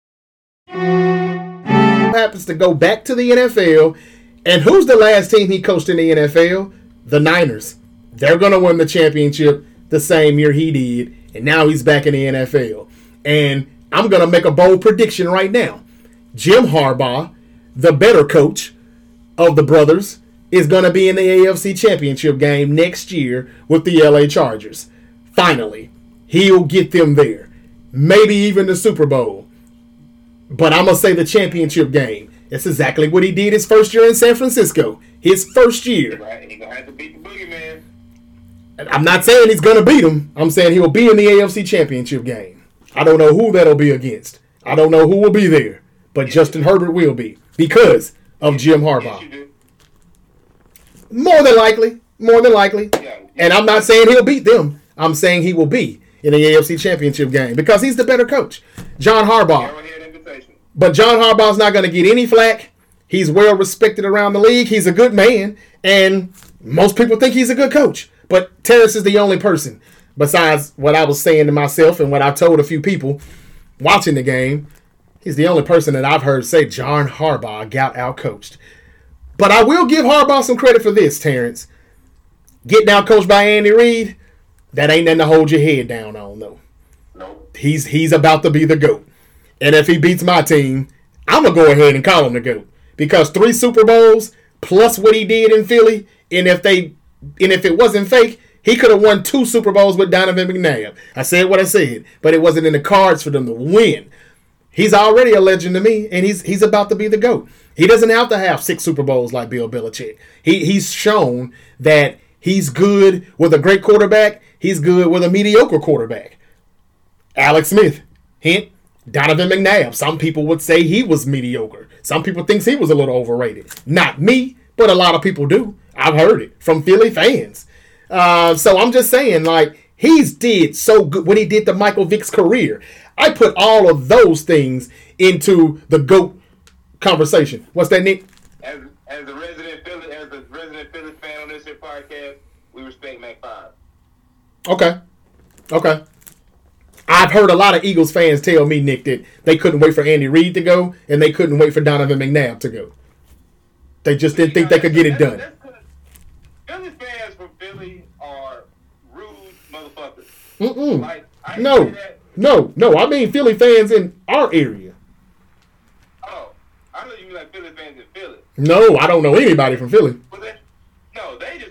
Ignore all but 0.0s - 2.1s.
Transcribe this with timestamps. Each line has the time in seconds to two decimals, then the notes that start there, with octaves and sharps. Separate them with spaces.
0.71 F3 F#4
1.66 C#3 G3 A3 G4 A4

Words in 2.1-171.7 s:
happens to go back to the NFL. And who's the last team he coached in the NFL? The Niners. They're going to win the championship the same year he did, and now he's back in the NFL. And I'm going to make a bold prediction right now. Jim Harbaugh, the better coach of the brothers, is going to be in the AFC Championship game next year with the LA Chargers. Finally, he'll get them there. Maybe even the Super Bowl. But I'm going to say the championship game. That's exactly what he did his first year in San Francisco. His first year. Right, he gonna have to beat the boogeyman. I'm not saying he's going to beat him. I'm saying he'll be in the AFC Championship game. I don't know who that'll be against. I don't know who will be there, but Justin Herbert will be because of Jim Harbaugh. More than likely, more than likely. Yeah, And I'm not saying he'll beat them. I'm saying he will be in the AFC Championship game because he's the better coach, John Harbaugh. But John Harbaugh's not going to get any flack. He's well respected around the league. He's a good man, and most people think he's a good coach. But Terrence is the only person besides what I was saying to myself and what I told a few people watching the game, he's the only person that I've heard say John Harbaugh got out coached. But I will give Harbaugh some credit for this, Terrence. Getting out coached by Andy Reid, that ain't nothing to hold your head down on, though. Nope. He's he's about to be the GOAT. And if he beats my team, I'm gonna go ahead and call him the GOAT. Because three Super Bowls plus what he did in Philly, and if they and if it wasn't fake, he could have won two Super Bowls with Donovan McNabb. I said what I said, but it wasn't in the cards for them to win. He's already a legend to me, and he's he's about to be the GOAT. He doesn't have to have six Super Bowls like Bill Belichick. He he's shown that he's good with a great quarterback. He's good with a mediocre quarterback. Alex Smith, hint, Donovan McNabb. Some people would say he was mediocre. Some people thinks he was a little overrated. Not me, but a lot of people do. I've heard it from Philly fans. Uh, so I'm just saying, like, he's did so good when he did the Michael Vick's career. I put all of those things into the GOAT conversation. What's that, Nick? As, as a resident Philly, as a resident Philly fan on this here podcast, we respect Mac Five. Okay. Okay. I've heard a lot of Eagles fans tell me, Nick, that they couldn't wait for Andy Reid to go and they couldn't wait for Donovan McNabb to go. They just didn't think they could get it done. Philly fans from Philly are rude motherfuckers. Mm-mm. Like, I No, no, no. I mean Philly fans in our area. Oh, I know you mean like Philly fans in Philly. No, I don't know anybody from Philly. But they, no, they just